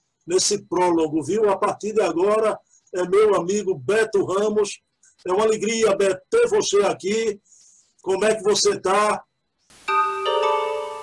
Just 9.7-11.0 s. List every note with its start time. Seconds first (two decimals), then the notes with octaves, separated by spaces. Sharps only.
9.88 G4 A5 D#6 F#6 G6 D7
10.26 G#4 A4 C5 D5 A#5 D6
10.43 A5 B5 D6 C#7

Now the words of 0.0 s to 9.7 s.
nesse prólogo, viu? A partir de agora é meu amigo Beto Ramos. É uma alegria, Beto, ter você aqui. Como é que você está?